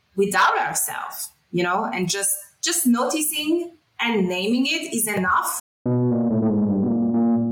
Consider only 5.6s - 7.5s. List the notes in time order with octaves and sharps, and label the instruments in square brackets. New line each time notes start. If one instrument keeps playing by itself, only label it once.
[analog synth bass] B2
A#2
A2
A2
G#2
G2
B2
A#2
A#2